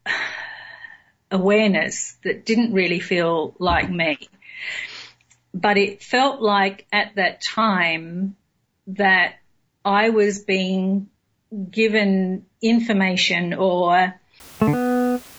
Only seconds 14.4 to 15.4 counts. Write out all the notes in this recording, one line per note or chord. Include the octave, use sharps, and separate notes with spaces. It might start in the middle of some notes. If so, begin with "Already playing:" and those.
A3
D3
B3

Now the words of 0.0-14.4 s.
awareness that didn't really feel like me. But it felt like at that time that I was being given information or